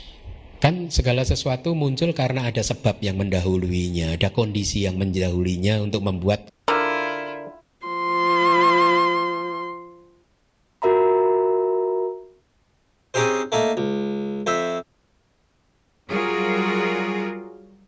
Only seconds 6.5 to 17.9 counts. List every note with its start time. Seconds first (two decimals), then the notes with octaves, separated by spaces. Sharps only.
6.68 D3 E4 F4 A#4
7.86 F3 C6
10.82 F4 F#4 A#4 E5 A#5 B5
13.14 C4 C#4 D#4 G4 G#4 C5
13.52 A3 A#3 D#4
13.77 C#2
14.47 F2 C5 E5
16.09 F#3 G3 F4 F#4 G#4 A#4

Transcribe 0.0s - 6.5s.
kan segala sesuatu muncul karena ada sebab yang mendahuluinya, ada kondisi yang mendahuluinya untuk membuat